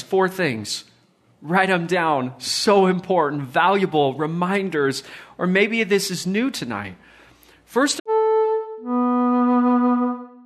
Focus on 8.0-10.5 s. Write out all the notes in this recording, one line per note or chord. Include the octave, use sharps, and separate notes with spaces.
A4
B3